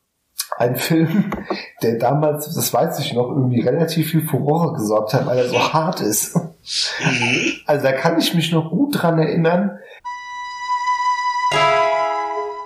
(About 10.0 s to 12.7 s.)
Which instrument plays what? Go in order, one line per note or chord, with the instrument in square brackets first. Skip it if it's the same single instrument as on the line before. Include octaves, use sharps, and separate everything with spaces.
[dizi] B5
[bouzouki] E4 G#4 F5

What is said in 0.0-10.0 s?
Ein Film, der damals, das weiß ich noch, irgendwie relativ viel Furore gesorgt hat, weil er so hart ist. Also da kann ich mich noch gut dran erinnern,